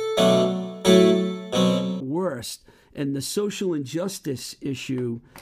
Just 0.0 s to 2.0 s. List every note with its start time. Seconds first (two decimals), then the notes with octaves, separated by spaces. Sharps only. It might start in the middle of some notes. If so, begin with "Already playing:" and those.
Already playing: A4
0.17 B2 F#3 A3 D4
0.85 A2 F#3 A3 E4 A4
1.53 B2 F#3 C4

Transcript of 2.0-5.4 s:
worse. And the social injustice issue,